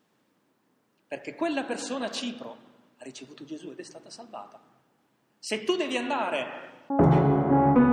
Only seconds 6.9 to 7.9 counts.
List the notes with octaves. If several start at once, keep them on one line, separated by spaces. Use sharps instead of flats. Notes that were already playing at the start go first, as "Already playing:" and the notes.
Already playing: C#4
D2 C#3 E3
C#4
B3